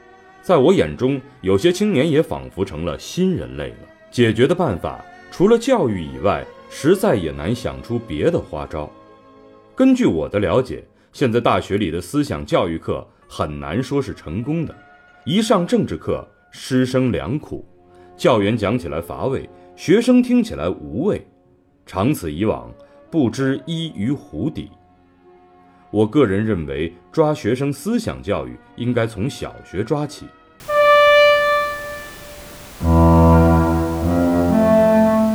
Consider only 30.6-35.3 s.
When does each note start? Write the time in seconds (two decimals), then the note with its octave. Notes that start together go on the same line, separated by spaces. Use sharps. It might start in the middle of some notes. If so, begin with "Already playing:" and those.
30.70 D5
32.83 E2
34.03 F2
34.52 A3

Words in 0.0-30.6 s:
在我眼中，有些青年也仿佛成了新人类了。解决的办法，除了教育以外，实在也难想出别的花招。根据我的了解，现在大学里的思想教育课。很难说是成功的。一上政治课，师生良苦，教员讲起来乏味，学生听起来无味，长此以往，不知依于湖底。我个人认为，抓学生思想教育应该从小学抓起。